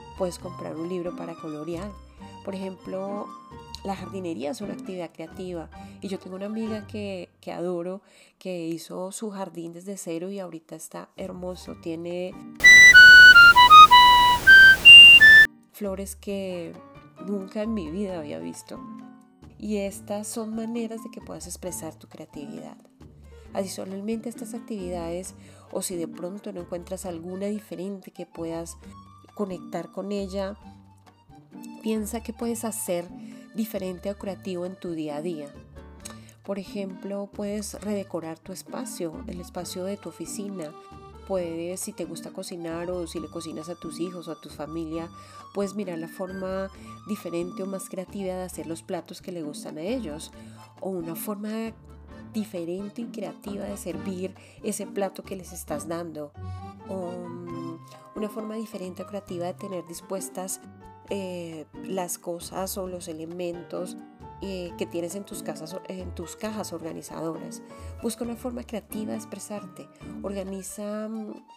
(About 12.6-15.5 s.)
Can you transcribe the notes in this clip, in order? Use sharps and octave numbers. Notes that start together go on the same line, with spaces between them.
B6
F#6
F6
B5
D#6
B5
G6
F7
A6